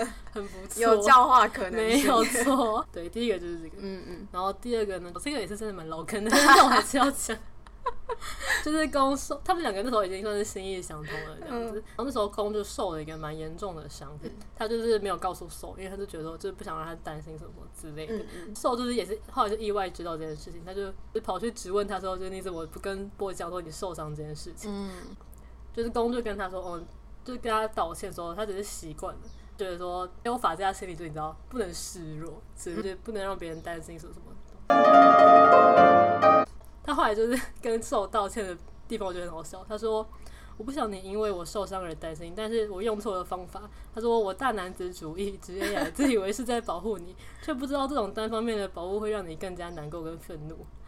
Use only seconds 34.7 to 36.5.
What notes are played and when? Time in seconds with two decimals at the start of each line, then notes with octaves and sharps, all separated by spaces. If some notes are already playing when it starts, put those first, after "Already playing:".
Already playing: D5 F5 G#5
34.84 D#5
34.93 F5
35.02 D#5
35.11 F5
35.19 D#5
35.27 F5
35.36 D#5
35.44 F5
35.52 C5 D#5
35.76 G#2 F3 D5 F5
36.22 D#5 G5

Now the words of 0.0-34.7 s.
很不错，有教化可能，没有错。对，第一个就是这个，嗯嗯。然后第二个呢，这个也是真的蛮老坑的， 但我还是要讲。就是攻受，他们两个那时候已经算是心意相通了这样子。然后那时候攻就受了一个蛮严重的伤，他就是没有告诉受，因为他就觉得就是不想让他担心什么之类的。受就是也是后来就意外知道这件事情，他就就跑去质问他说：“就是你怎么不跟波讲说你受伤这件事情？”嗯，就是攻就跟他说：“哦，就跟他道歉说他只是习惯了，就是说因为我法在他心里就你知道不能示弱，只是不能让别人担心什么什么。”